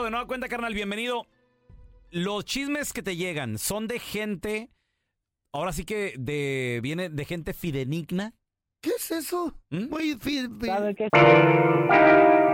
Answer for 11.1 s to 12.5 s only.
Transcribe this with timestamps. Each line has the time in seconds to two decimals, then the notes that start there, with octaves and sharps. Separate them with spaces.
11.13 D3 E3 F4 A4 A#4 D5
11.89 D#4 E4 G4 F5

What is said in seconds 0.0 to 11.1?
de nueva cuenta, carnal, bienvenido. Los chismes que te llegan son de gente. Ahora sí que de viene de gente fidenigna. ¿Qué es eso? Muy fi, fi- ¿Sabe qué